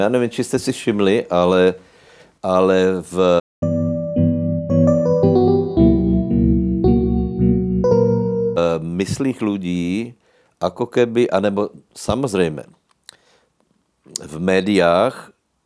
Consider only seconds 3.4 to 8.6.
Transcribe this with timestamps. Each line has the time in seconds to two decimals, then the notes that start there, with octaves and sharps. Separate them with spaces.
3.62 G2 E3 B3 D5
4.16 G2 E3 B3
4.69 G2 E3 B3 C#5
4.87 D5
5.05 B4
5.23 G2 E3 B3 G4
5.35 F#4
5.48 G4
5.76 C#2 B2 F#3 A#3 E4
6.30 C#2 B2 F#3 A#3
6.84 C#2 B2 F#3 A#3 F#4
7.38 C#2 B2 F#3 A#3
7.84 B4
7.91 A#2 F#3 A#3 A#4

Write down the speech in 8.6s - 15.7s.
myslích ľudí, ako keby, anebo samozrejme, v médiách